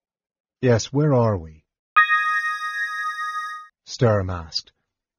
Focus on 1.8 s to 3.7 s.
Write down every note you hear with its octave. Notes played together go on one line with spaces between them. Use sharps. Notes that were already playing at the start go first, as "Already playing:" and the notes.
D#6 G#6 A#6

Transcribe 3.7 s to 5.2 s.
Sturm asked.